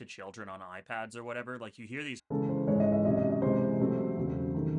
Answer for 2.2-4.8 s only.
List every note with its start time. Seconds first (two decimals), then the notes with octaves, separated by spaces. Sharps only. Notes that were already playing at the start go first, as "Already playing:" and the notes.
2.30 C#3 E3 G#3 C#4 A4
2.49 C5
2.67 G#2 E3 G#3 C#5
2.80 D#5
2.92 E5
3.05 C3 F#3 C#4 D#5
3.17 D#5
3.30 D#5
3.42 C3 E3 G#3 C5
3.79 C3 F#3 A3 C4
4.17 E2 C#3 F#3
4.54 C3 D#3 A3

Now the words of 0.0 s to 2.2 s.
children on iPads or whatever, like you hear these